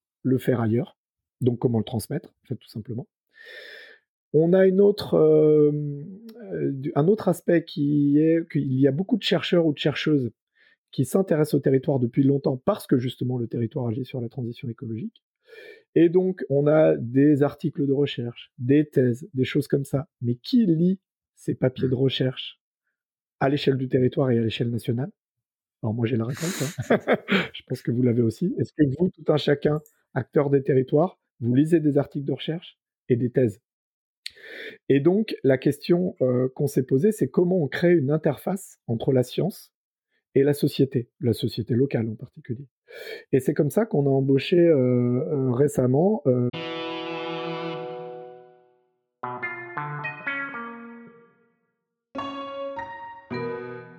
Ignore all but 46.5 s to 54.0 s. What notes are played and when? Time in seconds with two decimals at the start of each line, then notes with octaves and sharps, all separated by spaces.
46.54 B2 E3
49.23 B2
49.43 F4
49.77 D3
50.04 D#5
50.27 C#4
50.54 A#3
52.15 C#4 C#5
52.76 A#5 A#6
53.31 B2 E3 B3 A#4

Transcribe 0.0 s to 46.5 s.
le faire ailleurs, donc comment le transmettre, en fait, tout simplement. On a une autre, euh, un autre aspect qui est qu'il y a beaucoup de chercheurs ou de chercheuses qui s'intéressent au territoire depuis longtemps parce que justement le territoire agit sur la transition écologique. Et donc on a des articles de recherche, des thèses, des choses comme ça. Mais qui lit ces papiers de recherche à l'échelle du territoire et à l'échelle nationale? Alors moi j'ai la réponse. Hein. Je pense que vous l'avez aussi. Est-ce que vous, tout un chacun, acteur des territoires, vous lisez des articles de recherche et des thèses? Et donc, la question euh, qu'on s'est posée, c'est comment on crée une interface entre la science et la société, la société locale en particulier. Et c'est comme ça qu'on a embauché euh, euh, récemment